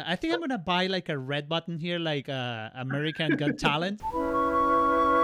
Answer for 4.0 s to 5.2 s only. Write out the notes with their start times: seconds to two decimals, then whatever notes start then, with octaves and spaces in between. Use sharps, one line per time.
4.02 A5
4.11 C#4 E4 B4 B5
4.31 C#6
4.52 C#6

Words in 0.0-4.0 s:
I think I'm gonna buy like a red button here, like uh, American Got Talent.